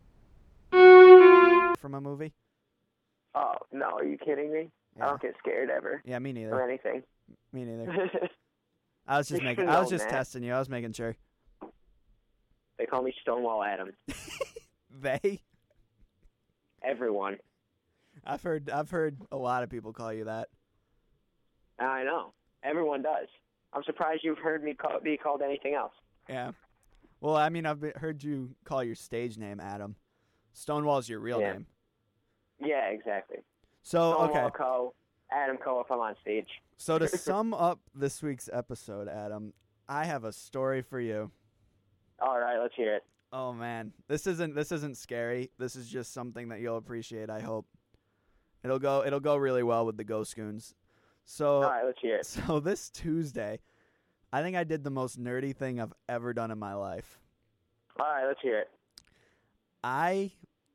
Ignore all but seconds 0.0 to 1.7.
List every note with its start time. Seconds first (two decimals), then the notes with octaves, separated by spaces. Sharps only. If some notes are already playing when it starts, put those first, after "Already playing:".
0.74 F#4
1.18 F4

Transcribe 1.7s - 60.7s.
from a movie. Oh no, are you kidding me? Yeah. I don't get scared ever Yeah, me neither. or anything. Me neither. I was just making. I was just testing you. I was making sure. they call me Stonewall Adam. They. Everyone. I've heard. I've heard a lot of people call you that. I know. Everyone does. I'm surprised you've heard me call, be called anything else. Yeah. Well, I mean, I've heard you call your stage name Adam. Stonewall's your real Yeah. name. Yeah, exactly. So Stonewall okay. Co. Adam Co. If I'm on stage. So to sum up this week's episode, Adam, I have a story for you. All right, let's hear it. Oh man, this isn't this isn't scary. This is just something that you'll appreciate. I hope it'll go it'll go really well with the Ghost Goons. So All right, let's hear it. so this Tuesday, I think I did the most nerdy thing I've ever done in my life. All right, let's hear it. I